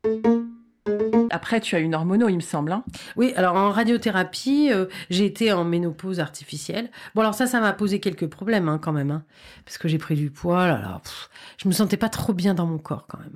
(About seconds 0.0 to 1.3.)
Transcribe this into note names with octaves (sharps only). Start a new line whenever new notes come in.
A3
A#3
G#3
A3
A#3